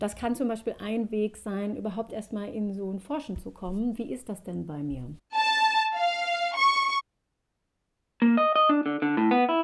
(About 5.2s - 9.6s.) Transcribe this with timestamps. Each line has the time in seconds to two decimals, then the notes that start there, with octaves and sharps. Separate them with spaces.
5.35 A5
5.95 F5
6.56 C#6
8.22 A#3
8.37 D#5
8.56 D#5
8.69 D4
8.86 D3
9.02 D3
9.17 A2
9.31 B3
9.49 E4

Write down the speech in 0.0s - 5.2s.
Das kann zum Beispiel ein Weg sein, überhaupt erstmal in so ein Forschen zu kommen. Wie ist das denn bei mir?